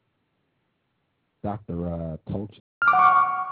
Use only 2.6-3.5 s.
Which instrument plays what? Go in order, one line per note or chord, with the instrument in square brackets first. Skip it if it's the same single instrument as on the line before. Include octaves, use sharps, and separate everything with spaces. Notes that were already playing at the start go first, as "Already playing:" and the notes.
[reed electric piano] F6
D6
F#5
C#6